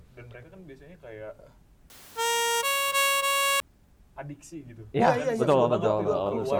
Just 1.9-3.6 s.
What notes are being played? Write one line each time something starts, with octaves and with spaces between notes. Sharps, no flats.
A#4
C#5
C#5
C#5